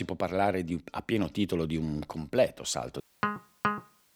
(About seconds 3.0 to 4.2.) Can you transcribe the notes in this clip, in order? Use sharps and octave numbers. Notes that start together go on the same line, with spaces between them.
G#3
G#3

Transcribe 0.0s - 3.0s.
può parlare di, a pieno titolo di un completo salto